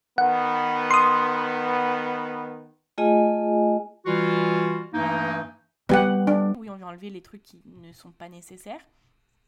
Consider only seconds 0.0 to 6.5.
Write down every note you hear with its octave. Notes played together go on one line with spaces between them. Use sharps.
D#3 B3 F#5
C6 D#6
A3 F4 G#4 D#5 G#5
E3 G3 F4 F#4
G2 E3 A3 A#3 D#4
G3 B3 G4 F#5
D4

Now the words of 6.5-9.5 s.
Oui, on vient enlever les trucs qui ne sont pas nécessaires.